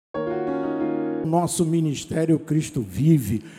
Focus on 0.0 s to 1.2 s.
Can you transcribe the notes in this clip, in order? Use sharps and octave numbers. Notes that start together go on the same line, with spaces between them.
D#3 A#3 C#5
F4
F#4
C#4
D#4
D#3 A#3 F4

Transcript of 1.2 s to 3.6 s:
nosso ministério Cristo Vive,